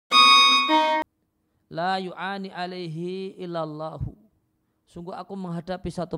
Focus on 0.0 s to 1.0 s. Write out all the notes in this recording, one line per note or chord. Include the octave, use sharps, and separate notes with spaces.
C#6 D#6
D#4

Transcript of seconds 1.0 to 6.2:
la yu'ani alaihi illallahu. Sungguh aku menghadapi satu